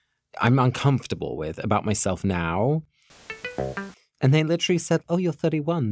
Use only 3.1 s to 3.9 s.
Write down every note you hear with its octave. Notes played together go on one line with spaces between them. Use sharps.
A4
B4
C2
G3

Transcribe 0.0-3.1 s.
I'm uncomfortable with about myself now.